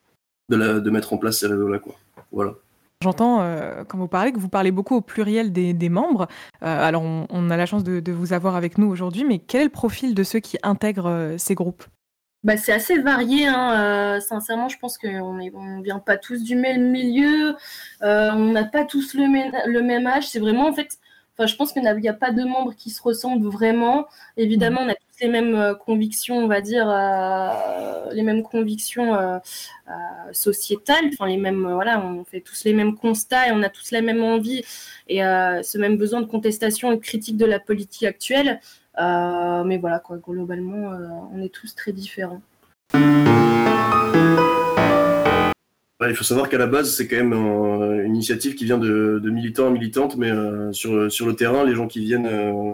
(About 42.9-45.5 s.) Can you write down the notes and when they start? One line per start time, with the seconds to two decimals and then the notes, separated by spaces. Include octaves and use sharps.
42.94 D3
43.26 A#2
43.66 A3
43.92 D#6
44.14 E3
44.37 B4
44.77 A#1
44.90 D5
45.26 F1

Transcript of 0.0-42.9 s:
de, de, mettre en place ces réseaux-là. Voilà. J'entends, euh, quand vous parlez, que vous parlez beaucoup au pluriel des, membres. alors, on, a la chance de, vous avoir avec nous aujourd'hui, mais quel est le profil de ceux qui intègrent ces groupes? Bah, c'est assez varié. Hein. sincèrement, je pense qu'on ne on vient pas tous du même milieu. on n'a pas tous le, le même âge. C'est vraiment, en fait, je pense qu'il n'y a, pas de membres qui se ressemblent vraiment. Évidemment, on les mêmes euh, convictions, on va dire, euh, les mêmes convictions euh, sociétales. Enfin, les mêmes, voilà, on fait tous les mêmes constats et on a tous la même envie et ce même besoin de contestation et de critique de la politique actuelle. mais voilà, quoi, globalement, on est tous très différents.